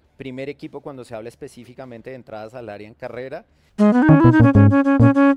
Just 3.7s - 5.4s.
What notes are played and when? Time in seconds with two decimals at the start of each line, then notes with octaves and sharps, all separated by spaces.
3.79 G#3
3.93 B3
4.02 D#4
4.09 D#3 C#4
4.20 B2 E4
4.32 D#4
4.40 A#2
4.43 C#4
4.54 G#2 C#4
4.70 C#4
4.85 C#4
5.00 A#2 C#4
5.15 C#4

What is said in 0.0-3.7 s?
Primer equipo cuando se habla específicamente de entradas al área en carrera.